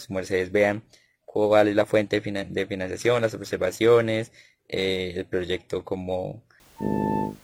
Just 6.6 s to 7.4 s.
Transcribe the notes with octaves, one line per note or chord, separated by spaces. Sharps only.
G#1 C#2 A5